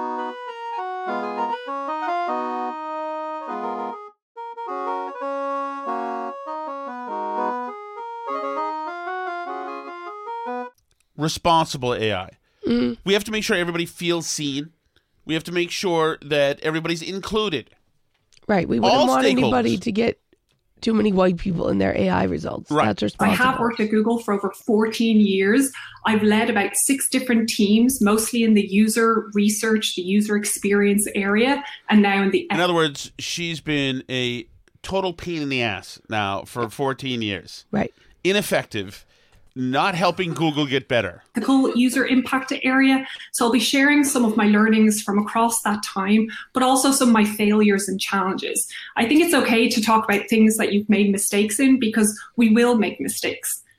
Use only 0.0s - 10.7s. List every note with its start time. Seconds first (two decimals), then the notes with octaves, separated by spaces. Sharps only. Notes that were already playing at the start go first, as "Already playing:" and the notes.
Already playing: B3 D#4 F#4
0.18 B4 B5
0.47 A#4 A#5
0.72 G#5
0.78 F#4 F#5
1.07 G#3 B3 F4 F5
1.22 G#4 G#5
1.37 A#4 A#5
1.52 B4 B5
1.67 C#4 C#5
1.87 D#4 D#5
2.02 F#5
2.07 F4 F5
2.27 B3 D#4 F#4 D#5
3.41 C#5
3.47 G#3 B3 F4 G#4 B4
3.63 A#4
3.78 A#4
3.92 G#4
4.37 A#4
4.56 A#4
4.67 C#4 F#4 G#4
4.86 A#4
5.07 C#5
5.14 B4
5.21 C#4 C#5
5.86 A#3 C#4 F#4
6.46 D#4 D#5
6.67 C#4 C#5
6.87 B3 B4
7.07 G#3 D#4 F#4 A#4
7.36 B3 B4
7.67 G#4
7.96 A#4
8.27 C#4 G#4 C#5
8.34 D#5
8.42 C#4 C#5
8.56 D#4 D#5
8.86 F4 F5
9.06 F#4 F#5
9.26 F4 F5
9.46 C#4 F4 F#4 G#4 F#5
9.67 G#4 G#5
9.87 F4 F5
10.06 G#4
10.26 A#4
10.46 B3 B4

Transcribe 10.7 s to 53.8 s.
responsible AI? Mm. We have to make sure everybody feels seen. We have to make sure that everybody's included. Right. We wouldn't All want anybody to get too many white people in their AI results. Right. That's I have worked at Google for over 14 years. I've led about six different teams, mostly in the user research, the user experience area, and now in the In other words, she's been a total pain in the ass now for 14 years. Right. Ineffective, not helping Google get better. ethical user impact area. So I'll be sharing some of my learnings from across that time, but also some of my failures and challenges. I think it's okay to talk about things that you've made mistakes in because we will make mistakes.